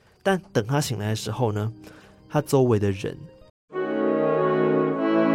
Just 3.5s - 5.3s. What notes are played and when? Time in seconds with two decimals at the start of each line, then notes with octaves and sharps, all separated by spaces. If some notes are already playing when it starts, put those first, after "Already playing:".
3.74 D#3 A3 C#4 F#4
4.36 F#4
4.99 E3 A3 C#4 E4